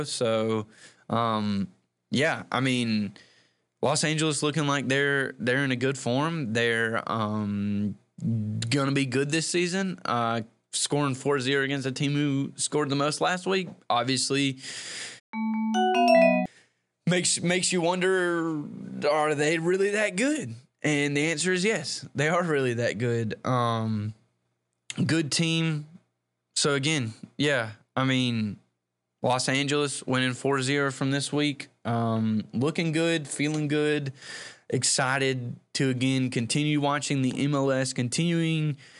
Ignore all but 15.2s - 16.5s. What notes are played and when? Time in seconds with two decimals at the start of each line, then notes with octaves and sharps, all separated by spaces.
15.33 A3
15.54 A3
15.74 F#4 F#5
15.94 B3 F5
16.08 E5
16.15 F#3
16.22 D#5